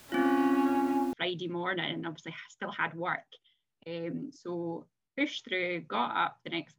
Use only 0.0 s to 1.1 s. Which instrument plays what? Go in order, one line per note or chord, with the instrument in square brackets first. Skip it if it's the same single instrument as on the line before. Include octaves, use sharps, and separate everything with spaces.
[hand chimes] C4 F4 [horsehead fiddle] C#4